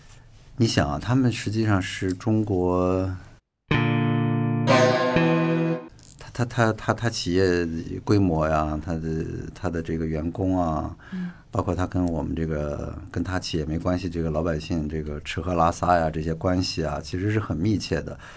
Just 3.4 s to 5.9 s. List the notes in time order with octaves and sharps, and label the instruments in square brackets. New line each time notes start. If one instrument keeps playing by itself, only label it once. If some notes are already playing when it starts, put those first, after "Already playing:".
[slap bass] A#2 D3
[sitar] B2 F3 D#4
[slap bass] E3